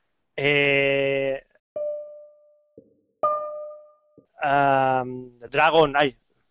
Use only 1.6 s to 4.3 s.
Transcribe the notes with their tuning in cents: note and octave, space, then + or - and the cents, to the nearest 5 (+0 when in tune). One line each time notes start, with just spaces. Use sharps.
D5 +20
D5 +40